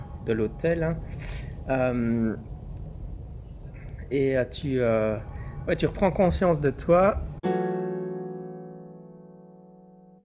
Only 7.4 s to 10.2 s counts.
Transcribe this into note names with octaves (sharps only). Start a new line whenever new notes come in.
E3 F#3 A3 C#4 F4 F#4